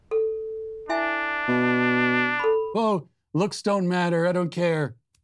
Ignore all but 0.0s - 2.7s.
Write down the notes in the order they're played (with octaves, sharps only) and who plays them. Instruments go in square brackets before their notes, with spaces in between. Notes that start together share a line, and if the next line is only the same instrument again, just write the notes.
[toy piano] A4
[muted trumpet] D4 [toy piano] E4 E5 G#5
[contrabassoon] B2
[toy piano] A4 B5